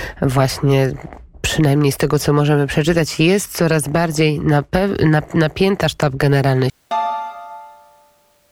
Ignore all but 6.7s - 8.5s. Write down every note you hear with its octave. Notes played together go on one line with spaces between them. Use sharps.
D5 F5 A5 D#6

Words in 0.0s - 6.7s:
właśnie przynajmniej z tego, co możemy przeczytać, jest coraz bardziej napięta. Sztab Generalny